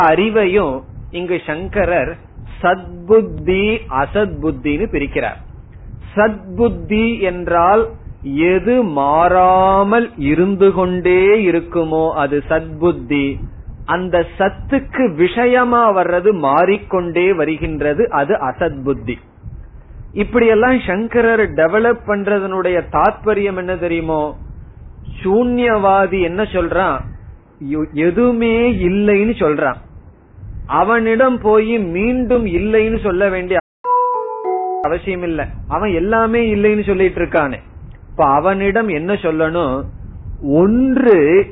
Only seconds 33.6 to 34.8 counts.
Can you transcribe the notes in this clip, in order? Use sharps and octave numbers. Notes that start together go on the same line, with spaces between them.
B4 B5
A4 A5
F#4 F#5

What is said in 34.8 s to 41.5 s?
அவசியம் இல்ல. அவன் எல்லாமே இல்லைன்னு சொல்லிட்டு இருக்கானே. இப்ப அவனிடம் என்ன சொல்லணும்? ஒன்று